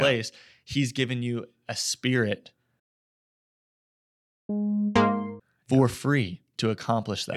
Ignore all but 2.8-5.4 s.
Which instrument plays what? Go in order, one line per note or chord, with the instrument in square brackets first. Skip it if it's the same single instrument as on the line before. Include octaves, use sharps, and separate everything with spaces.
[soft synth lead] G#3
[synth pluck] G#2 A#3 [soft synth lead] C6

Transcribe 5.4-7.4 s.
for free to accomplish that.